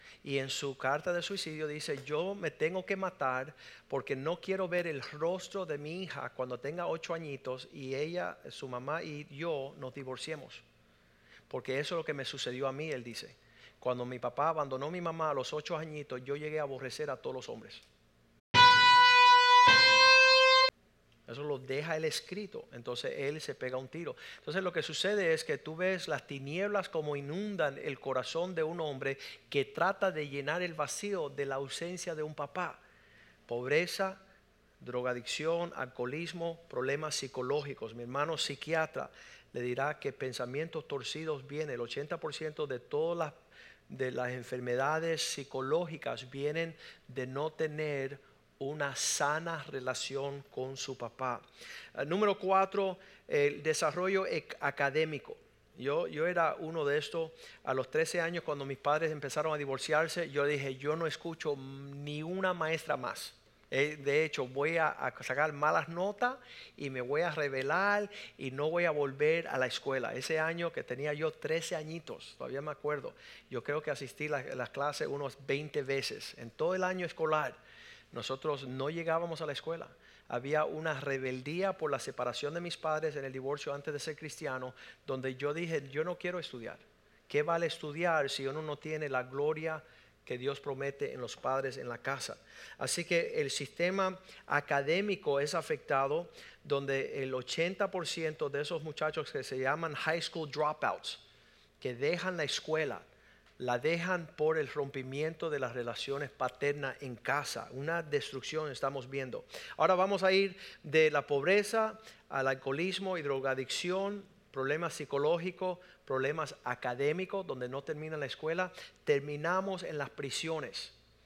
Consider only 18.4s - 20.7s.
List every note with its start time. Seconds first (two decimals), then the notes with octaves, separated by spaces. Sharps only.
18.55 B4
19.68 C5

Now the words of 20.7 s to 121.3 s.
Eso lo deja el escrito. Entonces él se pega un tiro. Entonces lo que sucede es que tú ves las tinieblas como inundan el corazón de un hombre que trata de llenar el vacío de la ausencia de un papá. Pobreza, drogadicción, alcoholismo, problemas psicológicos. Mi hermano psiquiatra le dirá que pensamientos torcidos vienen. El 80% de todas las, de las enfermedades psicológicas vienen de no tener una sana relación con su papá. Ah, número cuatro, el desarrollo académico. Yo, yo era uno de estos a los 13 años cuando mis padres empezaron a divorciarse. Yo dije, yo no escucho ni una maestra más. Eh, de hecho, voy a, sacar malas notas y me voy a revelar y no voy a volver a la escuela. Ese año que tenía yo 13 añitos, todavía me acuerdo, yo creo que asistí a las clases unos 20 veces en todo el año escolar nosotros no llegábamos a la escuela. Había una rebeldía por la separación de mis padres en el divorcio antes de ser cristiano, donde yo dije, yo no quiero estudiar. ¿Qué vale estudiar si uno no tiene la gloria que Dios promete en los padres en la casa? Así que el sistema académico es afectado, donde el 80% de esos muchachos que se llaman high school dropouts, que dejan la escuela, la dejan por el rompimiento de las relaciones paternas en casa. Una destrucción estamos viendo. Ahora vamos a ir de la pobreza al alcoholismo y drogadicción, problemas psicológicos, problemas académicos, donde no termina la escuela. Terminamos en las prisiones.